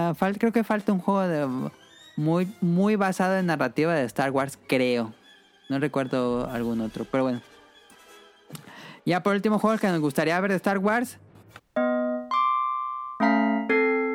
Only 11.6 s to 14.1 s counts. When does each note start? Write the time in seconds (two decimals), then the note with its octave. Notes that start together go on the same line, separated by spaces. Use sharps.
11.76 B3 D#5
12.31 C6 D6
13.20 A3 C#4 F5 A#5 B6
13.69 C4 A4 G#6 C7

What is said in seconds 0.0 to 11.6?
Fal- creo que falta un juego muy, muy basado en narrativa de Star Wars, creo. No recuerdo algún otro, pero bueno. Ya por último juego que nos gustaría ver de Star Wars.